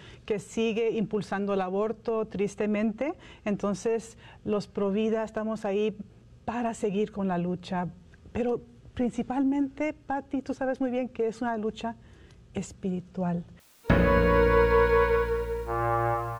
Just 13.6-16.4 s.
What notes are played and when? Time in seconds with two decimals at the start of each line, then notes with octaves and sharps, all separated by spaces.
13.89 A#1 F2 A2 A#4 B4 C#5
15.66 A#2